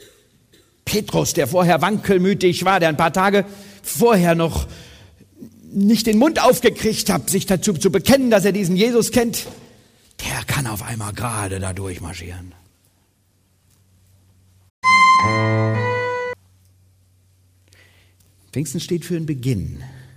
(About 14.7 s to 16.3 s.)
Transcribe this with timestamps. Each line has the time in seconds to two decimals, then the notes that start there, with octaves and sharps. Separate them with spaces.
14.84 C6
15.24 A2
15.78 B4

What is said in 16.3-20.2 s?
Pfingsten steht für einen Beginn